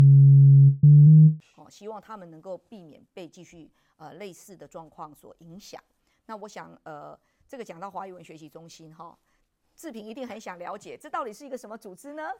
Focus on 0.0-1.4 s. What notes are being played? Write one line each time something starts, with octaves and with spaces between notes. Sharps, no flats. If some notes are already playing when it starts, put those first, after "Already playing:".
Already playing: C#3
D3
D#3